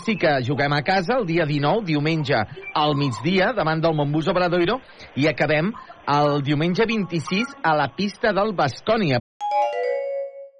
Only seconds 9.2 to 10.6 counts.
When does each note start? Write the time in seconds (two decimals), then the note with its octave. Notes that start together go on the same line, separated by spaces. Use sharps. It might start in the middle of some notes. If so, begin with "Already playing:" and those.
9.41 G#5
9.51 D5
9.62 F5
9.73 B4
9.83 C#5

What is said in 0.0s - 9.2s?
sí que juguem a casa el dia 19, diumenge al migdia, davant del Montbus Obradoiro, i acabem el diumenge 26 a la pista del Bascònia.